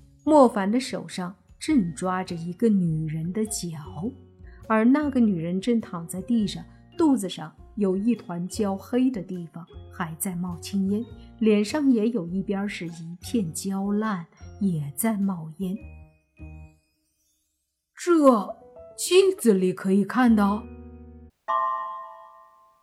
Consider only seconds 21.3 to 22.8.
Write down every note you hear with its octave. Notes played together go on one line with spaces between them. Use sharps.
E5 A5 B5 C6 D6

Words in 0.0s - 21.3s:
莫凡的手上。正抓着一个女人的脚，而那个女人正躺在地上，肚子上有一团焦黑的地方还在冒青烟，脸上也有一边是一片焦烂，也在冒烟。这镜子里可以看到？